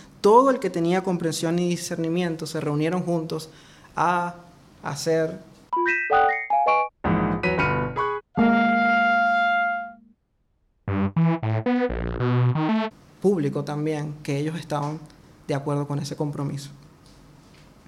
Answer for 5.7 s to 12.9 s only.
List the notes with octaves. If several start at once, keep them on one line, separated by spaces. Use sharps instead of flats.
F4 B5
G6 A#6 B6 D#7 E7
A4 D5 F#5 G5 D#6 F#6
A#6 C7 C#7
F5 G#5
B4 D#5 G#5 C#6 D7
A#1 G#2 E3
E2 F#3 B4 B6 D#7
G1 B2 B5 F6 C#7 D#7
G#4 B5 C#6 F#6
G#3 A#3 F5
G2
E3
A2
B3
A#1
B2
D#3
A3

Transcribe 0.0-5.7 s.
todo el que tenía comprensión y discernimiento, se reunieron juntos a hacer